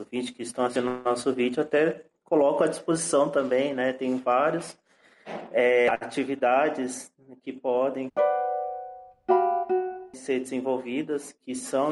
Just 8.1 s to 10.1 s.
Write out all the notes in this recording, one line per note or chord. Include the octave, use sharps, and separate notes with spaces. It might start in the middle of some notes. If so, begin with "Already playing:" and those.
B4 C5 D5 F#5
F#4 G4 F5 B5
F#4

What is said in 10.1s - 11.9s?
ser desenvolvidas, que são